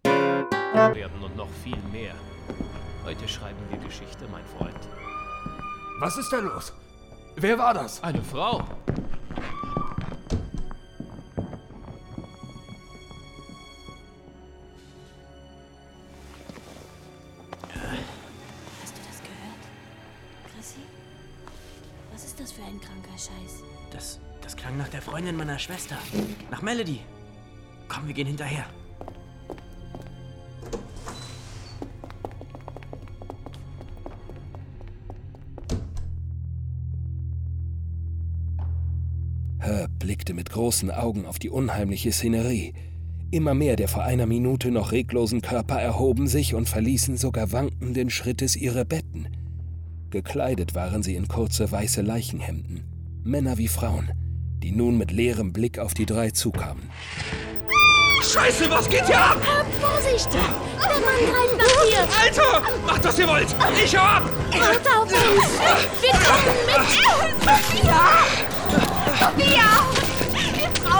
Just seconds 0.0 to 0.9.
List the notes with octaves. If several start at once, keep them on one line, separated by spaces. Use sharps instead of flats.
C#3 F3 F4 B4 D5
C#4 G4
B2 A3 A4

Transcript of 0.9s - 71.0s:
werden und noch viel mehr. Heute schreiben wir Geschichte, mein Freund. Was ist da los? Wer war das? Eine Frau. Freundin meiner Schwester. Nach Melody. Komm, wir gehen hinterher. Herb blickte mit großen Augen auf die unheimliche Szenerie. Immer mehr der vor einer Minute noch reglosen Körper erhoben sich und verließen sogar wankenden Schrittes ihre Betten. Gekleidet waren sie in kurze weiße Leichenhemden, Männer wie Frauen, die nun mit leerem Blick auf die drei zukamen. Scheiße, was geht hier ab? Vorsicht! Der Mann treibt nach dir! Alter, macht was ihr wollt. Ich hau ab. Warte auf uns! Wir kommen mit! Sophia! Die Frau